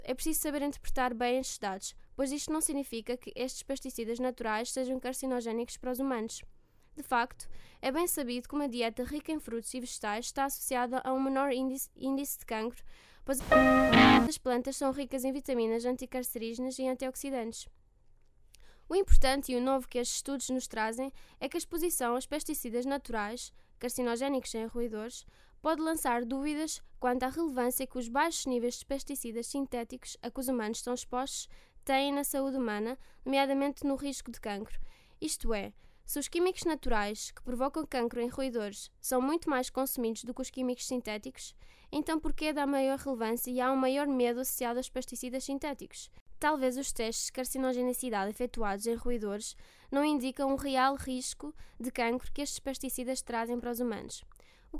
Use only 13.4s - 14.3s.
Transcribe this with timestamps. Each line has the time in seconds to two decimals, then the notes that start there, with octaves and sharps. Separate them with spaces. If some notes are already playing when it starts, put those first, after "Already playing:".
13.52 C4 D#5
13.93 F2 G#2 A#3 C4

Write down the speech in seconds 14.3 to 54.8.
as plantas são ricas em vitaminas anticancerígenas e antioxidantes. O importante e o novo que estes estudos nos trazem é que a exposição aos pesticidas naturais, carcinogénicos sem ruidores, pode lançar dúvidas quanto à relevância que os baixos níveis de pesticidas sintéticos a que os humanos estão expostos têm na saúde humana, nomeadamente no risco de cancro. Isto é, se os químicos naturais que provocam cancro em roedores são muito mais consumidos do que os químicos sintéticos, então por que dá maior relevância e há um maior medo associado aos pesticidas sintéticos? Talvez os testes de carcinogenicidade efetuados em roedores não indicam um real risco de cancro que estes pesticidas trazem para os humanos. O